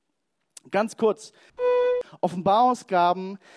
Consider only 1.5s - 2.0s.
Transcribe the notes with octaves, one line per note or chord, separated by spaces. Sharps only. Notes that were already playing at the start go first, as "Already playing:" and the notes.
B4